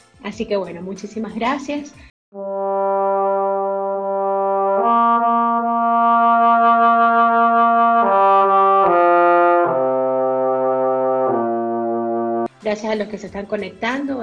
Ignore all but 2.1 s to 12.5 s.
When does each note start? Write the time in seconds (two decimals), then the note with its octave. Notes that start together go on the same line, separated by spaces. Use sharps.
2.35 G3
3.97 G3
4.78 A#3
5.19 A#3
5.60 A#3
8.03 G3
8.43 G3
8.84 F3
9.65 C3
11.27 A#2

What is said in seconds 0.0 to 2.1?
Así que bueno, muchísimas gracias.